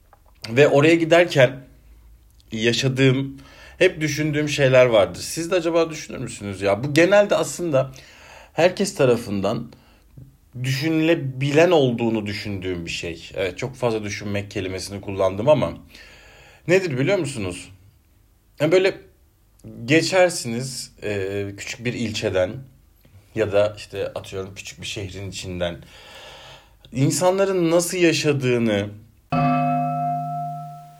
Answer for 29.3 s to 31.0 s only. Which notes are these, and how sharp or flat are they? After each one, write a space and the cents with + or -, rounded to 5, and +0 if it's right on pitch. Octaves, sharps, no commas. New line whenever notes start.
D#3 -35 F5 +10 E6 +0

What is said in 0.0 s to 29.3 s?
Ve oraya giderken yaşadığım, hep düşündüğüm şeyler vardır. Siz de acaba düşünür müsünüz ya? Bu genelde aslında herkes tarafından düşünülebilen olduğunu düşündüğüm bir şey. Evet çok fazla düşünmek kelimesini kullandım ama nedir biliyor musunuz? Yani böyle geçersiniz e, küçük bir ilçeden ya da işte atıyorum küçük bir şehrin içinden insanların nasıl yaşadığını,